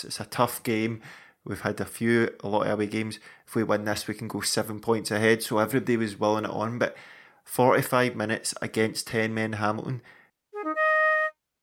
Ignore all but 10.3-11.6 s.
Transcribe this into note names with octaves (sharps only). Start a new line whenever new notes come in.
G#4
D#4
D#5